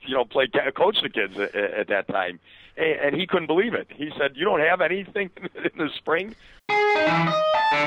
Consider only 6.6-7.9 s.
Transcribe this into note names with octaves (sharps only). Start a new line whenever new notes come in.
G#4
D#4
E3
D#5
A5
D3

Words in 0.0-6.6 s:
You know, play coach the kids at, at that time." And he couldn't believe it. He said, "You don't have anything in the spring?"